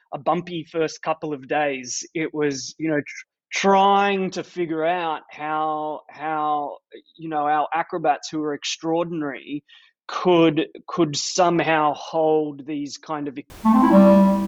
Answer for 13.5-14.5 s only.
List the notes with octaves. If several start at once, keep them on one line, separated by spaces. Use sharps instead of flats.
A3
C4
E4
G3